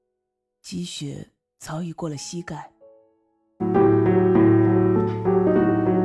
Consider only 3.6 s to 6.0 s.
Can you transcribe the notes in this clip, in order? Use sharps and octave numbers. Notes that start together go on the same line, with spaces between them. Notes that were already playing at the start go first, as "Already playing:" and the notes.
Already playing: A2 F#3 F#4
A2 G4
F#3
A2
F#3
A2 A4
F#3 G4
D#4
A2 F#4
F#3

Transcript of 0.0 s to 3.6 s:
积雪早已过了膝盖。